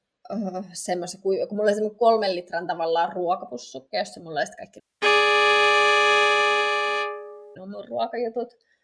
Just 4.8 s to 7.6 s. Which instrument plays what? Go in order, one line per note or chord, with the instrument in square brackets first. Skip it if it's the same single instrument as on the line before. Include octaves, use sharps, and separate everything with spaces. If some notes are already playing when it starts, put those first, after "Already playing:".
[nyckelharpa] G#4 D5